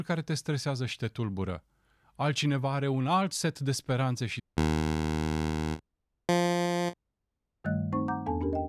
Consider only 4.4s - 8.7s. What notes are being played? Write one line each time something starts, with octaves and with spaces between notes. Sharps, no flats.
D#2
F3
G2 D#3 G3 A3 D#5 F#6
A3 C4 D#4 C5 C#6
F#5 A#5 D6 G6
E2 B3 D4 A4 G#5 A5
C#4 D4 G4 A#4
D#5 G5